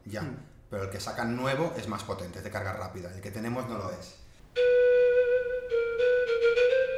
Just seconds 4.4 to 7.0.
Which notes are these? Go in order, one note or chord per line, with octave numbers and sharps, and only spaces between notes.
B4
A#4
B4
A#4
A#4
B4
C5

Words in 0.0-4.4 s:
Ya. Hmm. Pero el que sacan nuevo es más potente, es de carga rápida. El que tenemos no lo es.